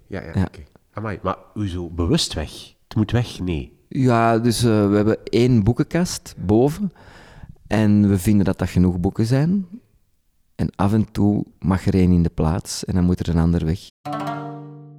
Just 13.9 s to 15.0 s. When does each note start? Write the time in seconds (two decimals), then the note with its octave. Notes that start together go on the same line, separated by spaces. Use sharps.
14.05 D3
14.13 A3
14.20 G3
14.27 A#3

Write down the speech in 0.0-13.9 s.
Ja, ja, ja. Okay. Maar hoezo? Bewust weg? Het moet weg? Nee. Ja, dus uh, we hebben één boekenkast boven. En we vinden dat dat genoeg boeken zijn. En af en toe mag er één in de plaats en dan moet er een ander weg.